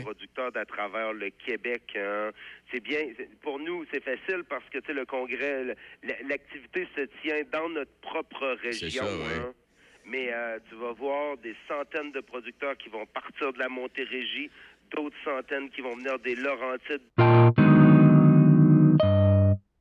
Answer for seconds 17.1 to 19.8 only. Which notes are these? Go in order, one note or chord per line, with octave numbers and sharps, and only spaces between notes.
A#2 F4 A#4 D#5 G5 A5
D3 D#3 F#3 G#3 B3 D#4
G2 D#5